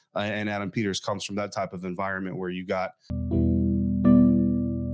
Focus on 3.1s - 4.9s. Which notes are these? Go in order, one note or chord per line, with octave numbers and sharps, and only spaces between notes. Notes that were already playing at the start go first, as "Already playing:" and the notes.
Already playing: E2 B2 G3 B3 D5
E2 B2 G3 B3 E4
B2 G3 B3 E4 D5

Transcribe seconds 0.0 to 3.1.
Uh, and Adam Peters comes from that type of environment where you got